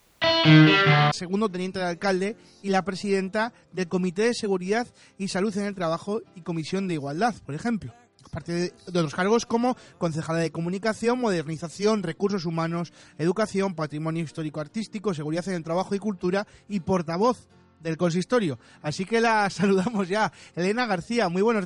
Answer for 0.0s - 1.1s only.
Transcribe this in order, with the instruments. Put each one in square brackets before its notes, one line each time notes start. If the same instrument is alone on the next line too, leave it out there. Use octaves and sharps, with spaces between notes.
[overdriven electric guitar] E4
D#3
G3
D2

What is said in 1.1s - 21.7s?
segundo teniente de alcalde y la presidenta del Comité de Seguridad y Salud en el Trabajo y Comisión de Igualdad, por ejemplo. Aparte de otros cargos como concejala de comunicación, modernización, recursos humanos, educación, patrimonio histórico-artístico, seguridad en el trabajo y cultura y portavoz del consistorio. Así que la saludamos ya. Elena García, muy buenos